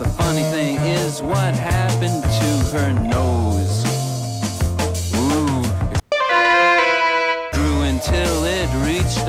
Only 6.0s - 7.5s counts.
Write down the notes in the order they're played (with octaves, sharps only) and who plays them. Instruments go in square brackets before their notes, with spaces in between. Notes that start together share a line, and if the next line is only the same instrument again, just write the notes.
[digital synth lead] D5
C5
[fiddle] F4 [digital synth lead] B4
[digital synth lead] B4
C5
[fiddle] E4 [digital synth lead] B4